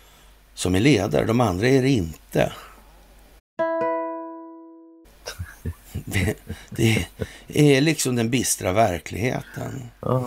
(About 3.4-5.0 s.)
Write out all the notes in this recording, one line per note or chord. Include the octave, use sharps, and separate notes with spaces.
E4
B4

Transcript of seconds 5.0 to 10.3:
Det, det är liksom den bistra verkligheten.